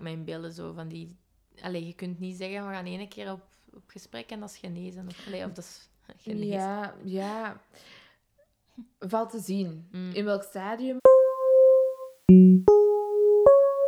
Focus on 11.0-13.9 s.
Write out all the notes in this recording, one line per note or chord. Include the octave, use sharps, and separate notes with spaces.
C5
F#3
G#4
C#5